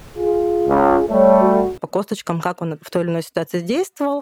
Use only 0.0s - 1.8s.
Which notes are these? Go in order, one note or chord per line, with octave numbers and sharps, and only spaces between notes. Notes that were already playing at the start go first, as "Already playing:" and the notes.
F4 G#4
C#2
G3 A3 C#5
F#4